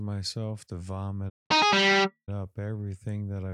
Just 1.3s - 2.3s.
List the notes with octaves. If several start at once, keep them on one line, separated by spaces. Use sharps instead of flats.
D#4
G#4
G3